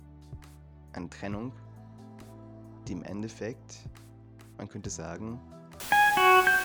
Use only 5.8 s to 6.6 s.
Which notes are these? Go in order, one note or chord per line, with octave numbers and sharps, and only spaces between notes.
G#5
F#4
G6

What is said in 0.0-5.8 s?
Eine Trennung, die im Endeffekt man könnte sagen,